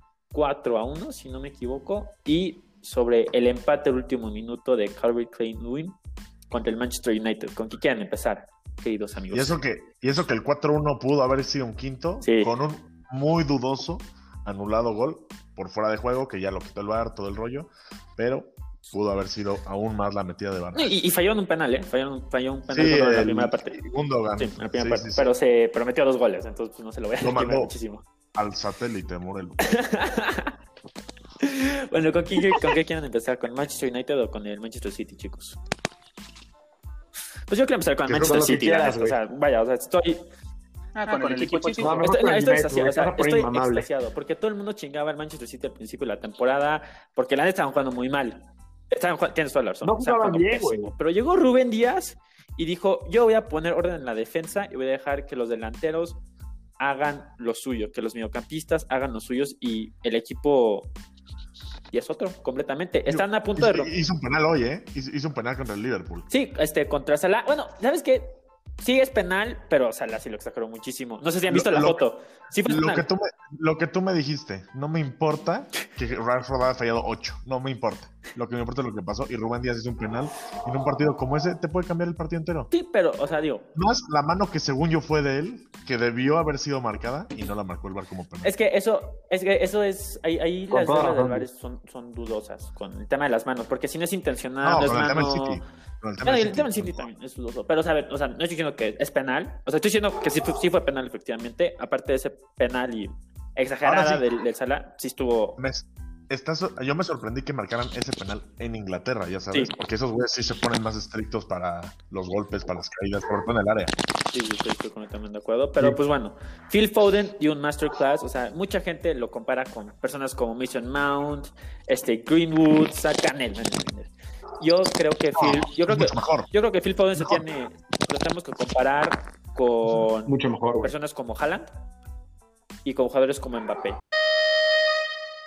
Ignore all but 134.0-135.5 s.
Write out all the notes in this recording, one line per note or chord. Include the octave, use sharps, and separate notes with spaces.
D#5